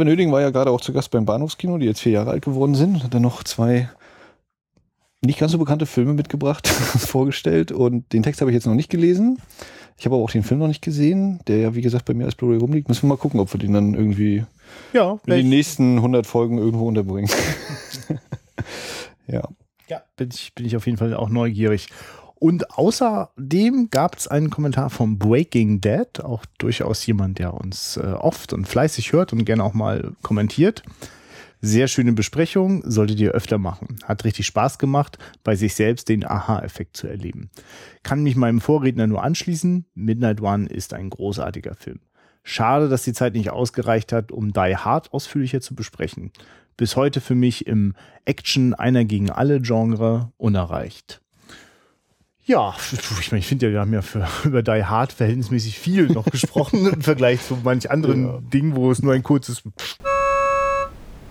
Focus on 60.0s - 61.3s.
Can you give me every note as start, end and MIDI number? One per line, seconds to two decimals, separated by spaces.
60.05 60.82 73
60.05 60.82 88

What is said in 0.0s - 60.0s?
Nöding war ja gerade auch zu Gast beim Bahnhofskino, die jetzt vier Jahre alt geworden sind. Hat dann noch zwei nicht ganz so bekannte Filme mitgebracht, vorgestellt und den Text habe ich jetzt noch nicht gelesen. Ich habe aber auch den Film noch nicht gesehen, der ja, wie gesagt, bei mir als Blu-ray rumliegt. Müssen wir mal gucken, ob wir den dann irgendwie Ja, in den nächsten 100 Folgen irgendwo unterbringen. ja. ja bin, ich, bin ich auf jeden Fall auch neugierig. Und außerdem gab es einen Kommentar vom Breaking Dead, auch durchaus jemand, der uns äh, oft und fleißig hört und gerne auch mal kommentiert. Sehr schöne Besprechung, solltet ihr öfter machen. Hat richtig Spaß gemacht, bei sich selbst den Aha-Effekt zu erleben. Kann mich meinem Vorredner nur anschließen. Midnight One ist ein großartiger Film. Schade, dass die Zeit nicht ausgereicht hat, um Die Hard ausführlicher zu besprechen. Bis heute für mich im Action einer gegen alle Genre unerreicht. Ja, ich meine, ich finde ja, wir haben ja für, über Die Hard verhältnismäßig viel noch gesprochen im Vergleich zu manch anderen Ja. Dingen, wo es nur ein kurzes pff,